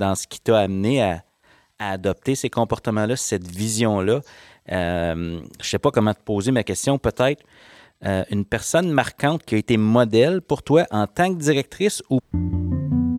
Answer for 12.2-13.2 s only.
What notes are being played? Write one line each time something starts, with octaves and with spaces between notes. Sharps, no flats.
F2 D4
F2 D4
D3 C4
F2 B3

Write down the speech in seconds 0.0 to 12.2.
dans ce qui t'a amené à, à adopter ces comportements-là, cette vision-là. Euh, je ne sais pas comment te poser ma question, peut-être euh, une personne marquante qui a été modèle pour toi en tant que directrice ou